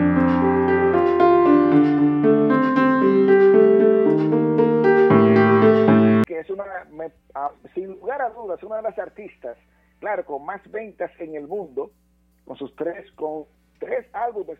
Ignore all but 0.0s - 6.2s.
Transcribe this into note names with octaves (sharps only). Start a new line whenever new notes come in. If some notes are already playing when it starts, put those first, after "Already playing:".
Already playing: F2 D4
C4
G4
G4
F4
F4
D4
D3
D3
A3
C4
C4
G3
G4
A3
A3
D#3
A#3
A#3
G4
A2
G4
A3
A2